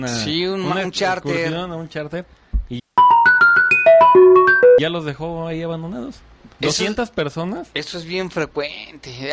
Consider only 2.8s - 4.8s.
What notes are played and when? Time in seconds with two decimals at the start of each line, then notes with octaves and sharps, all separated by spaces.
2.98 B5
3.11 A#5
3.26 F#6
3.41 F6
3.56 F#6
3.71 D#7
3.86 E5
4.01 B5
4.15 F#4
4.36 C#6
4.47 G6
4.63 B4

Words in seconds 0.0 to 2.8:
a Sí, un- una un charter. a un charter. Y